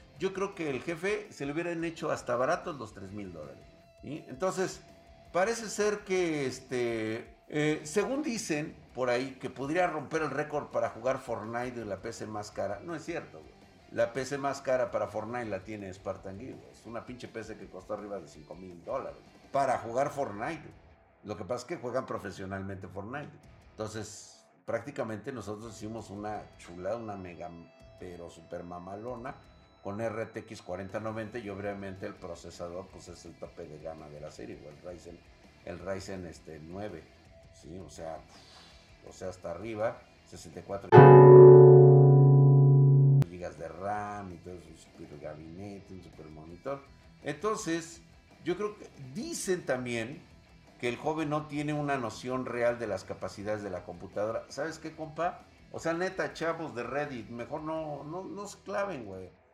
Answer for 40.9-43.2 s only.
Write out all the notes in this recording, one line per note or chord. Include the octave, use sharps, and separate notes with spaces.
C#3 B3 D4 F#4 G#4 A4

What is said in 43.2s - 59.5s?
GB de RAM y todo su super gabinete, un super monitor. Entonces, yo creo que dicen también que el joven no tiene una noción real de las capacidades de la computadora. ¿Sabes qué, compa? O sea, neta, chavos de Reddit, mejor no, no, no se claven, güey.